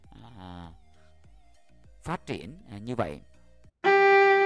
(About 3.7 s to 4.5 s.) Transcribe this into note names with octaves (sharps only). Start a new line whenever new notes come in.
G4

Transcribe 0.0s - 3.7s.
à, phát triển à, như vậy